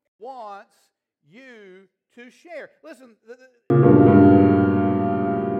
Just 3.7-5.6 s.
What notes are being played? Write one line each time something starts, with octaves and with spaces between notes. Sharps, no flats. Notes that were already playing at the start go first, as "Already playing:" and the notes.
Already playing: A#2 C#3
G2 B2
G2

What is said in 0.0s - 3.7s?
wants you to share. Listen, the,